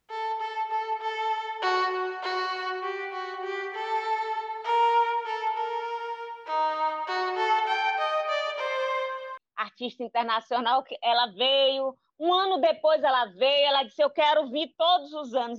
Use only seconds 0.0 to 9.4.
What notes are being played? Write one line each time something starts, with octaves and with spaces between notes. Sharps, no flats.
A4
A4
A4
A4
F#4
F#4
G4
F#4
G4
A4
A#4
A4
A#4
D#4
F#4
A4
G5
D#5
D5
C5